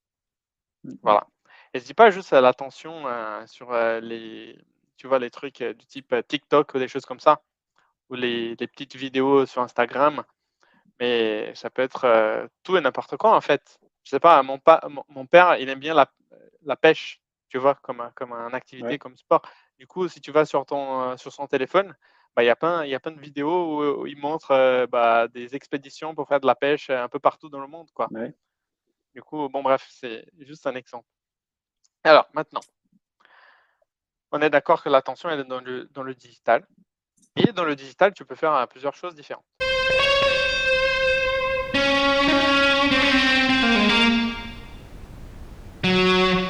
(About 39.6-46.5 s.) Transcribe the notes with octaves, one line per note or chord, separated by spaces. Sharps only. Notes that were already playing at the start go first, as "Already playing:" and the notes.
Already playing: C5
C5
C#5
C#5
C5
C#4
D#4
C#4
C4
C#4
C4
C4
A#3
G#3
A#3
F#3